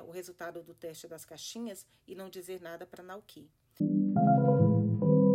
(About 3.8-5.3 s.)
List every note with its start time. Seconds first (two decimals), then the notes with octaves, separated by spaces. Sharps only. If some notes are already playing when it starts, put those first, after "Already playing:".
Already playing: E3 G3 B3 D4
4.16 C#3 E3 G#3 C4 F5
4.27 F5
4.38 B4
4.48 B4
4.59 A2 E3 G#3
5.01 D#3 G3 C4 B4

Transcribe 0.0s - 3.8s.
o resultado do teste das caixinhas e não dizer nada para Nauki.